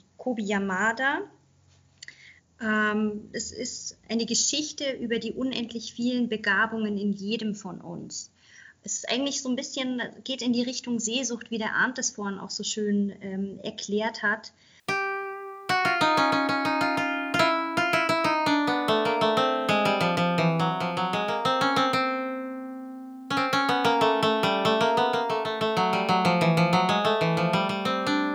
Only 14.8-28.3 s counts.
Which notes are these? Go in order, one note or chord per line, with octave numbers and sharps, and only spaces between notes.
G4
F#4
F4
D#4
C#4
C#4
C#4
D#4
F4
F4
F4
E4
F4
E4
E4
D#4
D4
B3
A3
A#3
A3
C4
G#3
G3
F3
F3
E3
F#3
F3
F#3
G#3
A#3
C4
C#4
C4
C4
C#4
C4
C#4
B3
A#3
A3
A3
G3
A3
A#3
B3
A#3
A3
A3
A3
F#3
G3
F#3
F3
E3
F3
F#3
G#3
A3
E3
F3
G3
G3
C4
D4